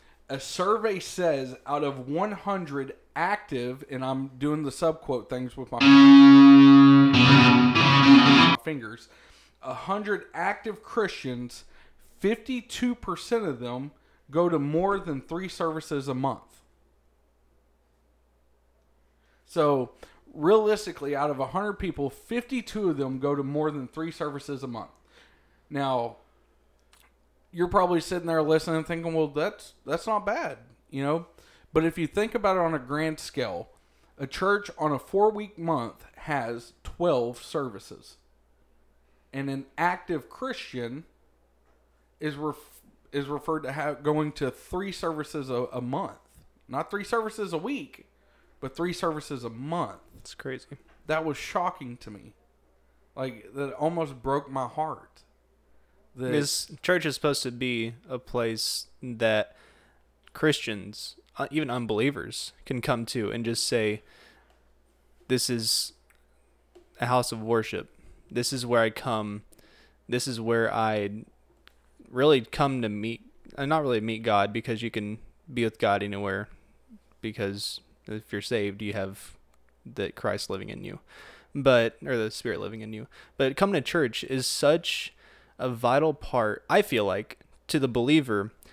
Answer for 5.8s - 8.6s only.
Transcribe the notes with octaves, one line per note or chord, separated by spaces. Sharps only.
C#3
B2
C#3
B2
E3
C#3
C#3
B2
C#3
E3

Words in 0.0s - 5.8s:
A survey says out of 100 active, and I'm doing the subquote things with my